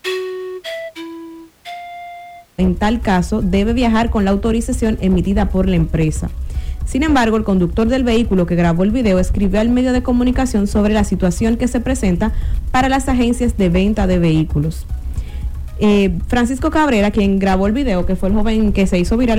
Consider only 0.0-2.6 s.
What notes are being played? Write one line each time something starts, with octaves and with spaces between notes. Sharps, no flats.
F#4
E5
E4
F5